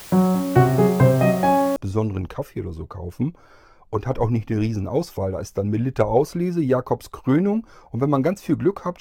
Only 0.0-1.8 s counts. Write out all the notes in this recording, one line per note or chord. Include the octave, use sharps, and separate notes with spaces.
F#3
C#4
C3 F#4
F#3 G#4
C3 C5
F#3 D#5
C#4 G#5